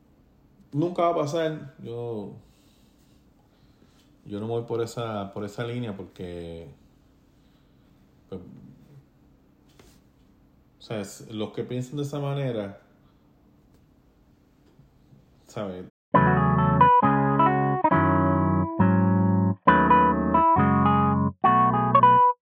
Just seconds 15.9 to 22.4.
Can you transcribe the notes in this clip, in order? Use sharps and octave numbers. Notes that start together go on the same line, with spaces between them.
E2 C#3 F#3 A3 C#4 B4
F#4
G#4
A4
B4
C#2 C#3 G#3 C#4 G#4
E4
F#4
D#4
F#2 D#3 F#3 C#4 E4
G#2 F#3 C#4
D#2 D#3 F#3 A3 C#4 B4
B4
E4
F#2 C#3 G#3 F#4
G#4
B1 B2 A3 F#4
G#4
C#5
B4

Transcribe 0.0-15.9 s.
nunca va a pasar, yo, yo no voy por esa, por esa línea porque pues, sea, los que piensan de esa manera, ¿sabes?